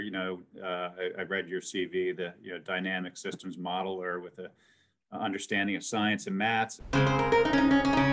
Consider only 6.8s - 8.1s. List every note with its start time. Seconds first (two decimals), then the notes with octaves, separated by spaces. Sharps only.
6.93 C#3 G#3 C4 C5
7.07 C5
7.19 A#4
7.32 A#4
7.45 D#4
7.53 C#4
7.58 D#4
7.71 C#4
7.85 C#4
7.93 D#4
7.97 C#3 C#4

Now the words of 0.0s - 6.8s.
You know, uh, I, I, read your CV, the you know dynamic systems modeler with a understanding of science and maths.